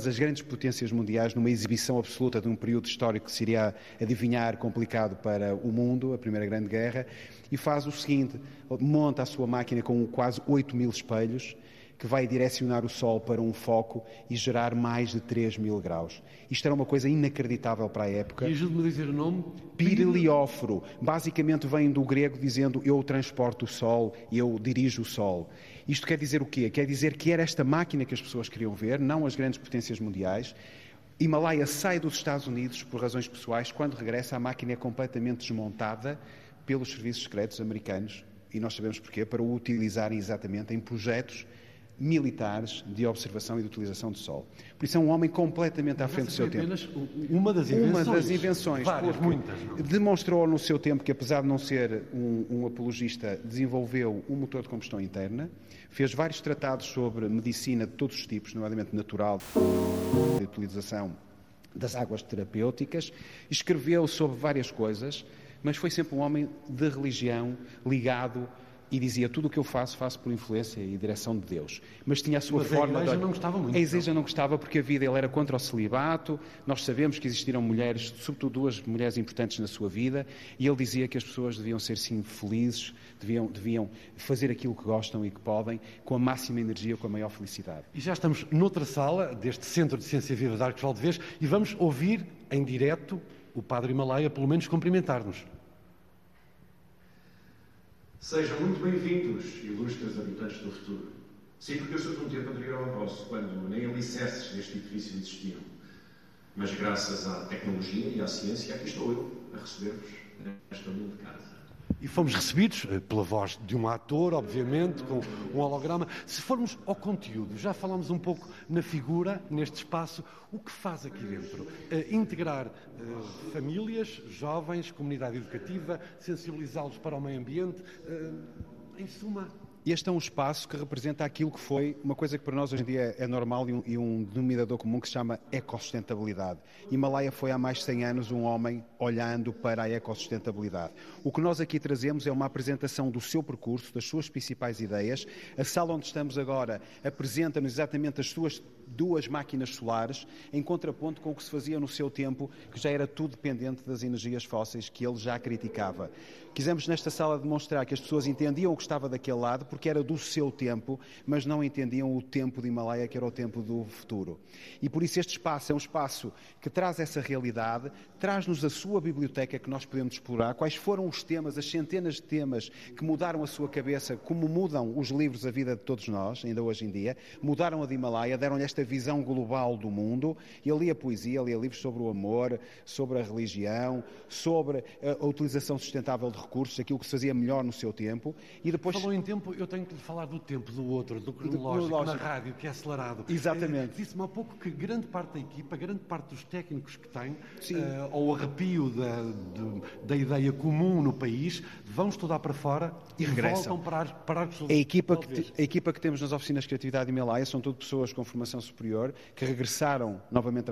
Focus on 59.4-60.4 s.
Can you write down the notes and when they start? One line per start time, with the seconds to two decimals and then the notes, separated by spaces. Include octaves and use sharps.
59.55 F#2 F#3 A3 C4 D#4
60.12 C3 D#3 F#3 A#3